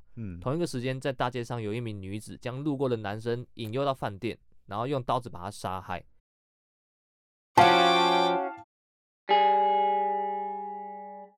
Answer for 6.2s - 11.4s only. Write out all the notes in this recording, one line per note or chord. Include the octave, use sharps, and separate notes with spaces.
F3 C#4 F#4 F5 G5 A5 D6
G3 G#4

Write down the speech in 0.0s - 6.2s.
嗯，同一个时间，在大街上有一名女子将路过的男生引诱到饭店，然后用刀子把他杀害。